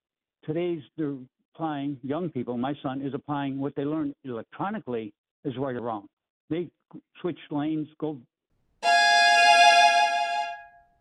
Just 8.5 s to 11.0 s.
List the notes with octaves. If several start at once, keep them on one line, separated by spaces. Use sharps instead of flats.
F5 G#5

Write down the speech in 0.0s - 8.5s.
Today's they're applying, young people, my son is applying what they learned electronically is right or wrong. They switch lanes, go,